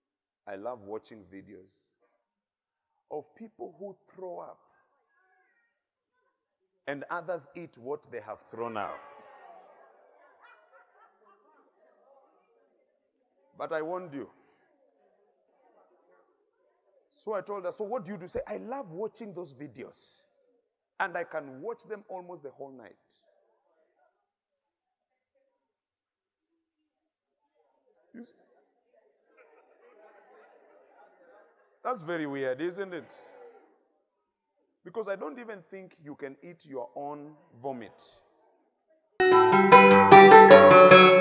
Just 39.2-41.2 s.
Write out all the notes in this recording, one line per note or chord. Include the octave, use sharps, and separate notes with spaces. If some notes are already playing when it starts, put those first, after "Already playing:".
Already playing: F#4
A2
G3
G3 B4
G2
G3 G4
G3 A4
G2 C#5
F#3
F#3 C#5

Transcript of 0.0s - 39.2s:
I love watching videos of people who throw up and others eat what they have thrown out. But I warned you. So I told her, So what do you do? Say, I love watching those videos. And I can watch them almost the whole night. You see? That's very weird, isn't it? Because I don't even think you can eat your own vomit.